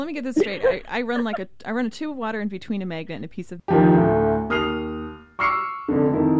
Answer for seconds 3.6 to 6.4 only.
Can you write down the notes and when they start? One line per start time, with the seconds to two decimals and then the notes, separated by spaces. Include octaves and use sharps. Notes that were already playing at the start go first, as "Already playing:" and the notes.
3.68 D#3 F3 G4
3.94 D2 A2
4.49 D#2 D#6 F6 C7 F7
5.39 C#6 D6 E6 F6 C7 C#7
5.88 F1 F2 D3
6.13 F2 D#3 E4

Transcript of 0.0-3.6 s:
let me get this straight. I, I run like a I run a tube of water in between a magnet and a piece of